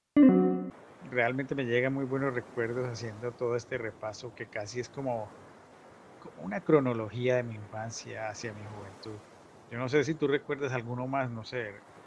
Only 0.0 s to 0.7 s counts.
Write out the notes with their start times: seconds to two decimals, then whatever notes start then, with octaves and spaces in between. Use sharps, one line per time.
0.17 D4
0.23 C4
0.29 F#3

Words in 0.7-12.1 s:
Realmente me llegan muy buenos recuerdos haciendo todo este repaso que casi es como, como una cronología de mi infancia hacia mi juventud. Yo no sé si tú recuerdas alguno más, no sé,